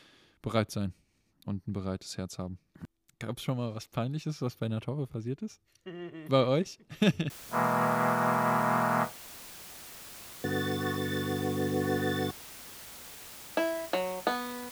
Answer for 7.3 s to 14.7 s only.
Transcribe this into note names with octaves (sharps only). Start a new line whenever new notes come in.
B2 E3 G#3 A#3
G2 D3 B3 F#4 A6
E4
F#3
B3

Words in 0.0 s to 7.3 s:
bereit sein und ein breites Herz haben. Gab es schon mal was Peinliches, was bei einer Taufe passiert ist? Bei euch?